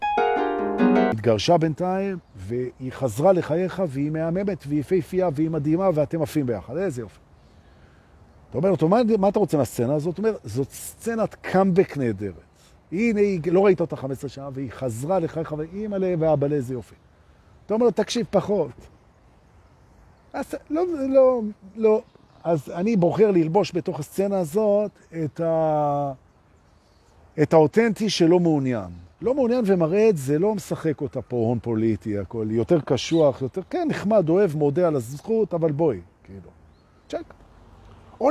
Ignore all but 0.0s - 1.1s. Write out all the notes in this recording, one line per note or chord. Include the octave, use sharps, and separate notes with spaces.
G#5
F#4 G#4 A#4 F5 F#5
D4 F4 G4 A#4
G#2
F#3 G3 B3 D#4 F4 G#4
E4 G4 A#4 C5 E5 F#5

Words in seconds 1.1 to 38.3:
התגרשה בינתיים, והיא חזרה לחייך, והיא מהממת, והיא פייפייה, והיא מדהימה, ואתם עפים ביחד. איזה יופי. אתה אומר אותו, מה, מה אתה רוצה מהסצנה הזאת? זאת אומרת, זאת סצנת קאמבק נהדרת. הנה, היא לא ראית אותה 15 שנה, והיא חזרה לחייך, ואימא'לה ואבא'לה, איזה יופי. אתה אומר לו, תקשיב, פחות. אז לא, לא, לא. אז אני בוחר ללבוש בתוך הסצנה הזאת את, ה... את האותנטי שלא מעוניין. לא מעוניין ומראה את זה, לא משחק אותה פה הון פוליטי, הכל יותר קשוח, יותר, כן, נחמד, אוהב, מודה על הזכות, אבל בואי, כאילו, צ'ק. או